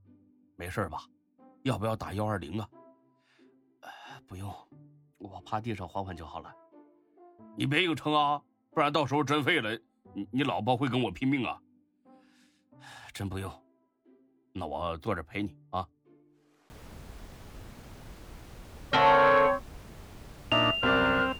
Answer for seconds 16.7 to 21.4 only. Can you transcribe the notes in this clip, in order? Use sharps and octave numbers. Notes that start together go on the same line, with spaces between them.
D3 A3 C4 A#4 C#5
A#2 D4 D#4 E5 F7
C2 F#2 C4 A#4 D5 F6 F#6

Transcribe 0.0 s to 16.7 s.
没事吧？要不要打幺二零啊？不用，我趴地上缓缓就好了。你别硬撑啊，不然到时候真废了，你你老婆会跟我拼命啊。真不用，那我坐着陪你啊。